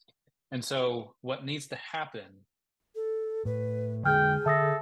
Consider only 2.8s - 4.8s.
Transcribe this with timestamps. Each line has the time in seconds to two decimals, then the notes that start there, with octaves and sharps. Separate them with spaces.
2.95 A4
3.45 A2 B4
4.05 D3 G#3 G#4 G5 F6 G6
4.46 D3 A4 E5 D#6 A#6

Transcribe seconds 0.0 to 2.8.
And so what needs to happen